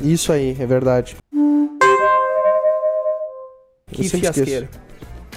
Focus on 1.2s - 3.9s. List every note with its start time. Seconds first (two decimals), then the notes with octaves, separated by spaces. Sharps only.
1.34 D4
1.81 G4 C5
2.00 D#5